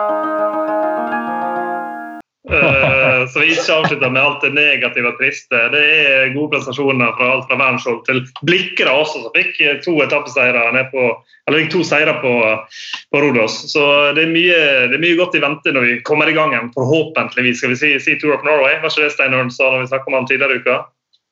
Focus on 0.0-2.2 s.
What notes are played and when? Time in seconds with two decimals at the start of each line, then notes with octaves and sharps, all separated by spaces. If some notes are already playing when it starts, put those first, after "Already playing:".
Already playing: G#3 F5
0.09 D#4
0.23 D#4
0.38 G#3
0.53 D#4
0.67 G#3
0.83 F4
0.97 A#3
1.07 A#3 F5 G#5
1.27 F3
1.41 F3
1.56 F3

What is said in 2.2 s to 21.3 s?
Uh, så vi ikke avslutter med alt det negative og triste. Det er gode prestasjoner fra alt fra Wernskjold til Blikra også, som fikk to etappeseiere ned på eller to seire på, på Rodos. Så det er, mye, det er, mye, godt i vente når vi kommer i gang igjen, forhåpentligvis. Skal vi si, si Tour of Norway? Var ikke det Steinar sa når vi snakket om han tidligere i uka?